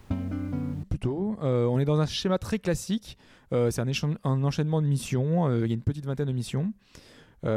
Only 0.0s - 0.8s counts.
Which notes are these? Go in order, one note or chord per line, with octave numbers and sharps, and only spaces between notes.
F#2 A#3 C4
C4 D4
D3 B3 C#4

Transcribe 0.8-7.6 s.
plutôt. Euh, on est dans un schéma très classique. Euh, c'est un, enchaînement de missions. Euh, Il y a une petite vingtaine de missions.